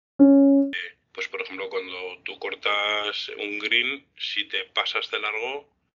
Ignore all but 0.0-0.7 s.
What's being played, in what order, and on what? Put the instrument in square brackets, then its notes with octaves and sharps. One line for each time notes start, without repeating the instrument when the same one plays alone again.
[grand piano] C#4